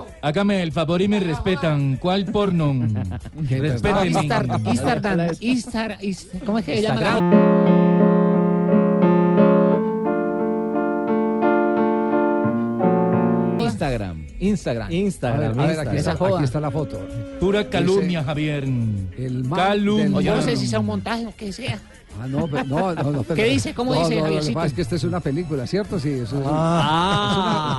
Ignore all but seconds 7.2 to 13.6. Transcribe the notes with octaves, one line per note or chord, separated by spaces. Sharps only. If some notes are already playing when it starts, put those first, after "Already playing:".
Already playing: F3
G#3 C#4
F3
G#3 C#4
F3
G#3 C#4
F3
G#3 C#4
A3
D4 F4
A3
D4 F4
A3
D4 F4
A3
D4 F4
A#2
F3 A3 C#4 F#4
A#2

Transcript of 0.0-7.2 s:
Hágame el favor y me respetan. ¿Cuál porno? Instar, Instagram, Instar, Instar, ¿cómo es que se llama?